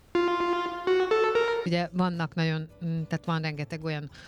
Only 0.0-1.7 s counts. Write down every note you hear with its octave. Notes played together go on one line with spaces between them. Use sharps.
F4
F#4
A4
A#4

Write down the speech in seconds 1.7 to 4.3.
ugye vannak nagyon, mm, tehát van rengeteg olyan